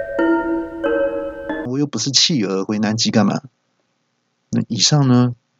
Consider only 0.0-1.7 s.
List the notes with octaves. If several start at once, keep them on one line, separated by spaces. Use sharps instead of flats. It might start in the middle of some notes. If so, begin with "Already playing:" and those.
Already playing: C#5 E5
E4 B4
D#4 A#4 C#5
D#4 D#5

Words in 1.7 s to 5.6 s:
我又不是企鹅，回南极干嘛？那以上呢？